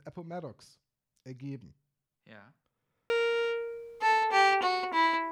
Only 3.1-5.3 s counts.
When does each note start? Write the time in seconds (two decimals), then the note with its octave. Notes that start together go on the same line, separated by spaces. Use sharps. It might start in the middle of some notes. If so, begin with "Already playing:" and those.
Already playing: A#4
4.02 A4
4.32 G4
4.62 F#4
4.93 E4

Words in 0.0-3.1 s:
Appomattox ergeben. Ja.